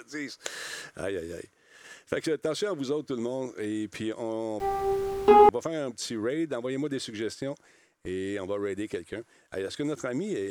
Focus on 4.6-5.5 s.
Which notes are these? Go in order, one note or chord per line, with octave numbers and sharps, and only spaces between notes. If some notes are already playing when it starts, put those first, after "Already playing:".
Already playing: G4
G#4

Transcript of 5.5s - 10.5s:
va faire un petit raid. Envoyez-moi des suggestions et on va raider quelqu'un. Est-ce que notre ami est